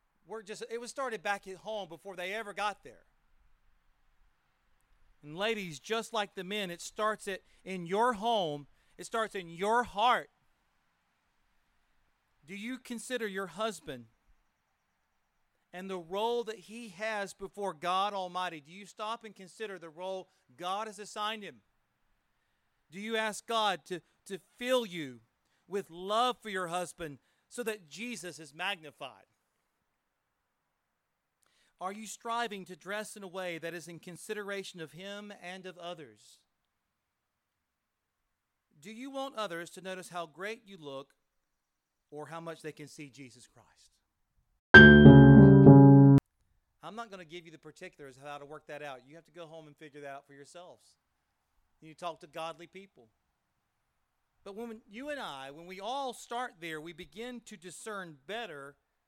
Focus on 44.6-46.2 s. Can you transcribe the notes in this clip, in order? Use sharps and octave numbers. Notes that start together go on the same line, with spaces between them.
D2 G6
C#3
G3
C#3